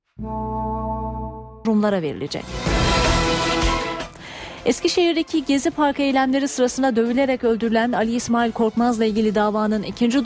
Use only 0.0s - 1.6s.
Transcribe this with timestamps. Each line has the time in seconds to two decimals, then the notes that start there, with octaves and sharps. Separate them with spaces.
0.19 B1 A3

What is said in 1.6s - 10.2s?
Rumlara verilecek. Eskişehir'deki Gezi Parkı eylemleri sırasında dövülerek öldürülen Ali İsmail Korkmaz'la ilgili davanın ikinci